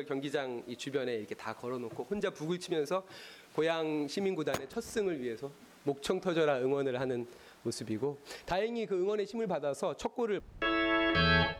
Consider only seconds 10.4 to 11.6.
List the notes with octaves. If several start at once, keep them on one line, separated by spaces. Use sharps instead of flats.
E4 A4 C#5 E5
E2 A4 C#5 E5 G#5 G6